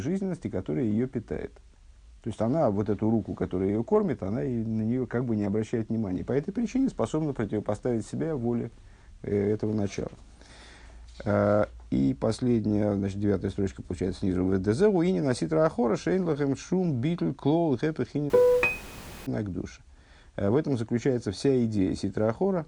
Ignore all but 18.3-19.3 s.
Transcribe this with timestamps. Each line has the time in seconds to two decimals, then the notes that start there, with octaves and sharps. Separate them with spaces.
18.33 B4
18.63 D#7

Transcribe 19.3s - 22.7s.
нагдуша. В этом заключается вся идея ситра